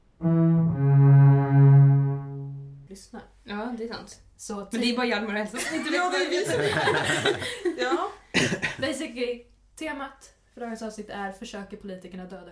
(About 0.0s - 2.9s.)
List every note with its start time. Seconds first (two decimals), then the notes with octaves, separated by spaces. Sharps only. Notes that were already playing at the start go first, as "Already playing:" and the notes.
0.24 E3
0.72 C#3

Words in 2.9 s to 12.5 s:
lyssnar. Ja, det är sant. Så Men det är bara Hjalmar och Elsa som inte vet Ja, det är vi Ja. basically, temat för dagens avsnitt är Försöker politikerna döda